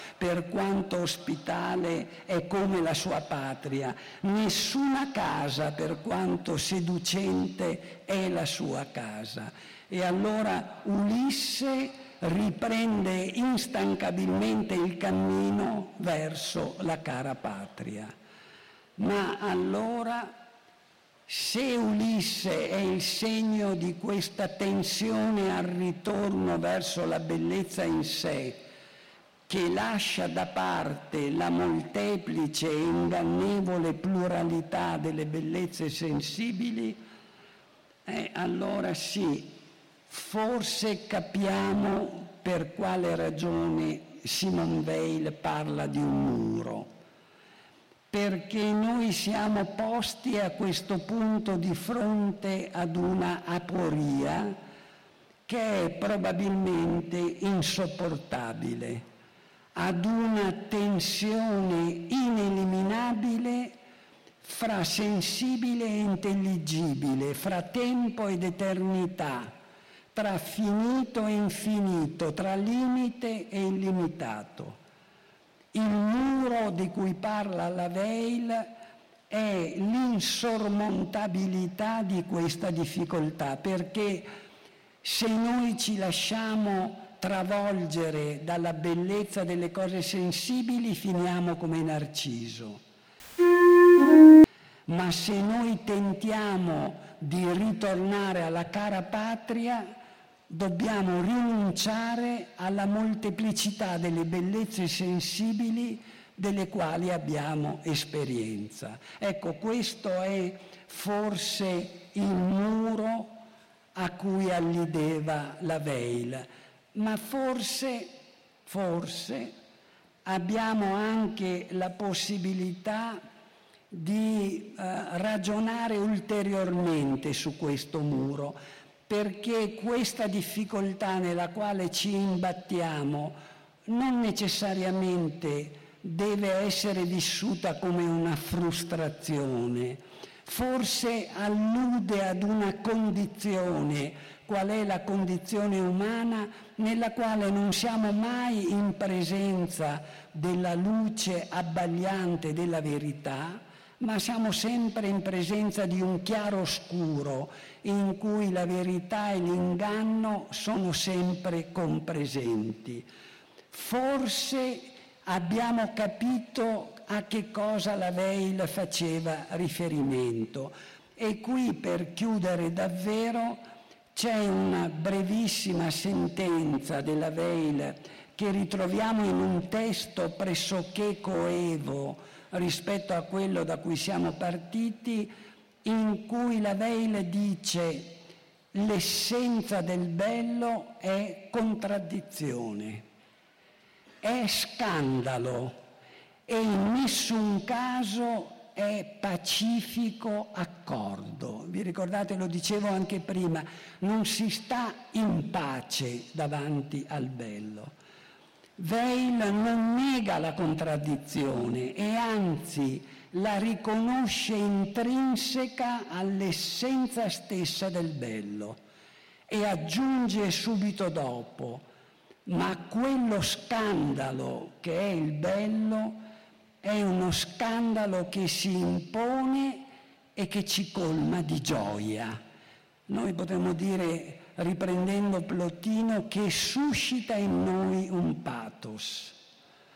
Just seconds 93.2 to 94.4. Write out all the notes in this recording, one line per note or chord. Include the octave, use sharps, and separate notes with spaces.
F4
C#4
D#4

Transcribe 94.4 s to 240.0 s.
Ma se noi tentiamo di ritornare alla cara patria, dobbiamo rinunciare alla molteplicità delle bellezze sensibili delle quali abbiamo esperienza. Ecco, questo è forse il muro a cui alludeva la Veil, ma forse, forse abbiamo anche la possibilità di eh, ragionare ulteriormente su questo muro, perché questa difficoltà nella quale ci imbattiamo non necessariamente deve essere vissuta come una frustrazione, forse allude ad una condizione, qual è la condizione umana, nella quale non siamo mai in presenza della luce abbagliante della verità, ma siamo sempre in presenza di un chiaro scuro in cui la verità e l'inganno sono sempre compresenti. Forse abbiamo capito a che cosa la Veil faceva riferimento. E qui per chiudere davvero c'è una brevissima sentenza della Veil che ritroviamo in un testo pressoché coevo rispetto a quello da cui siamo partiti, in cui la Veil dice l'essenza del bello è contraddizione, è scandalo e in nessun caso è pacifico accordo. Vi ricordate, lo dicevo anche prima, non si sta in pace davanti al bello. Veil non nega la contraddizione e anzi la riconosce intrinseca all'essenza stessa del bello e aggiunge subito dopo, ma quello scandalo che è il bello è uno scandalo che si impone e che ci colma di gioia. Noi potremmo dire, riprendendo Plotino, che suscita in noi un pathos.